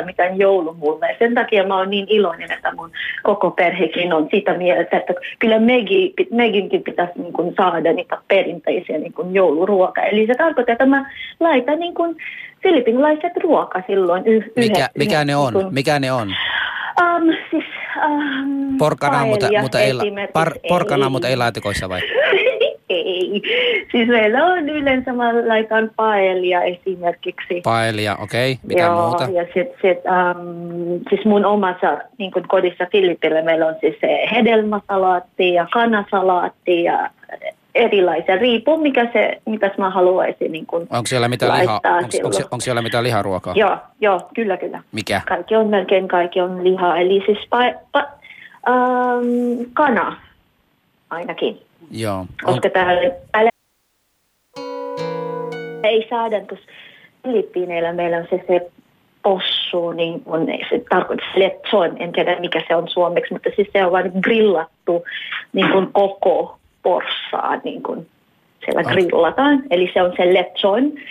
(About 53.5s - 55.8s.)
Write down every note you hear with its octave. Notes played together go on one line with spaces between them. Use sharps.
C#4 B4
E3 A#3
F#5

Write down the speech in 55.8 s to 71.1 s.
ei saada, koska Filippiineillä meillä on se, se possu, niin kun, se tarkoittaa lechon, en tiedä mikä se on suomeksi, mutta siis se on vain grillattu niin kun koko porsaa, niin kun siellä Ah. grillataan, eli se on se lechon.